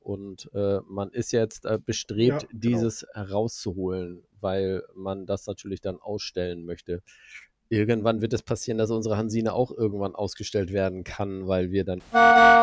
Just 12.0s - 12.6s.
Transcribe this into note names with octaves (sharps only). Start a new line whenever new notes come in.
A#3 F#5
A#3 F#5